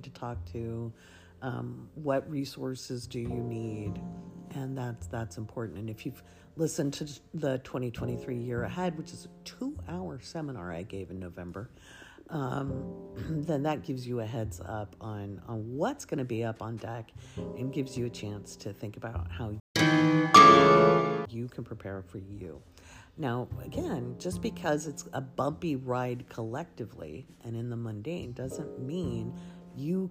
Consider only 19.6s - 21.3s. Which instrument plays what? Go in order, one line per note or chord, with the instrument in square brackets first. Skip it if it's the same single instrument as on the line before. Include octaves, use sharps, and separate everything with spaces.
[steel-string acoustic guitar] D#3 E3
[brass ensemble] C#2 A2 C#3 [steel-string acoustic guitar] E3 A3 F4 [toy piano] D6 D#6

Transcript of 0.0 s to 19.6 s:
to talk to um, what resources do you need and that's that's important and if you've listened to the 2023 year ahead which is a two hour seminar i gave in november um, then that gives you a heads up on, on what's going to be up on deck and gives you a chance to think about how